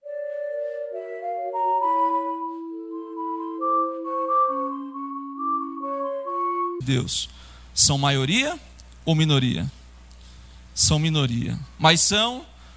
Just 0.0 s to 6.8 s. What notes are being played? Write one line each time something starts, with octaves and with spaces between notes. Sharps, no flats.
C#5 D5
A#4
F#4 E5
F5
C#5
A#5
E4 B5
B5
E4
A4
C6
E4 B5
C6
C5 D6
C5 C#6
D6
C#4 C#6
C6
C#4 C#6
C#6
E4 D6
C#6
C#5 C#6
C6
F4 C#6